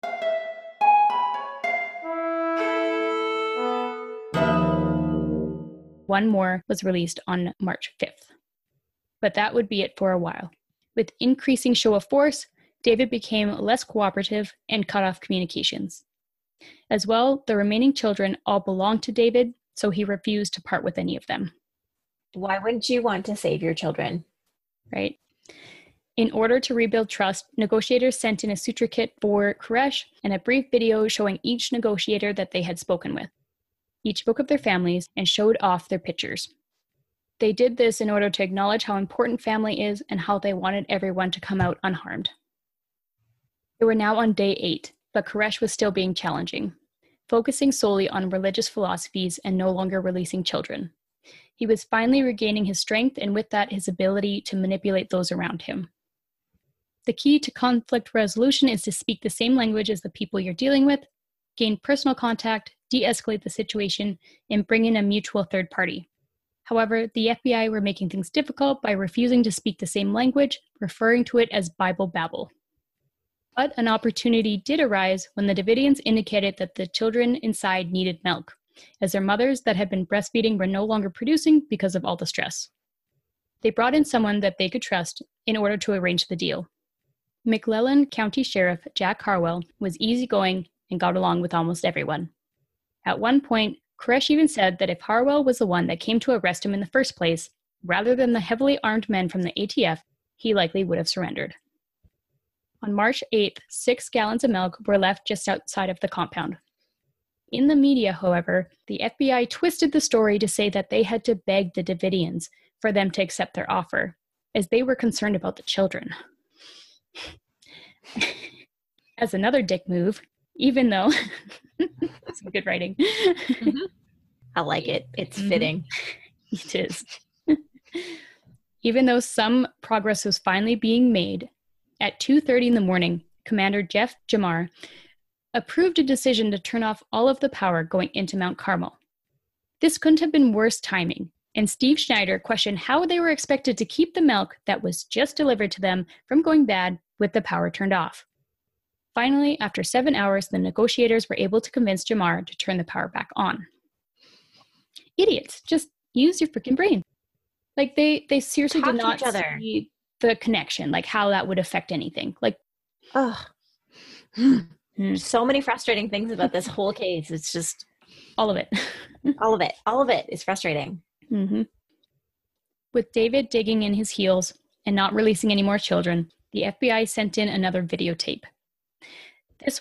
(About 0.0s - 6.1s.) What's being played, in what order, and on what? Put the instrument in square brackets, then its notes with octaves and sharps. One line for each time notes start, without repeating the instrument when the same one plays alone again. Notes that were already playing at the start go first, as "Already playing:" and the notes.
[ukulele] F5
E5
G#5
B5
C#5
F5
[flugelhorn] E4
[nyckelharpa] A4
[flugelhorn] B3
[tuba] D#2 [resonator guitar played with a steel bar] F3 B4 E5